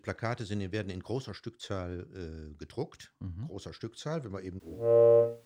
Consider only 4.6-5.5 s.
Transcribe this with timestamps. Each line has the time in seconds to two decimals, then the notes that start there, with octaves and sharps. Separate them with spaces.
4.63 E2
4.69 F#2
4.75 A#2